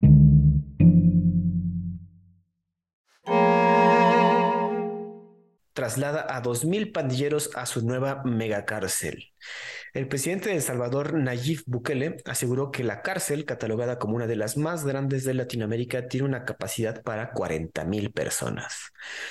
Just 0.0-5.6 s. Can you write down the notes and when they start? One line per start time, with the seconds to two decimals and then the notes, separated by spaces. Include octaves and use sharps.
0.03 C#2 D3 D#3 G#3
0.80 F#1 E3 F3 D4
3.26 F3 A3 A#3 G#4 C#5 G5 A#5 B5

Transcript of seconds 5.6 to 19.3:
traslada a 2.000 pandilleros a su nueva megacárcel. El presidente de El Salvador, Nayib Bukele, aseguró que la cárcel, catalogada como una de las más grandes de Latinoamérica, tiene una capacidad para 40.000 personas.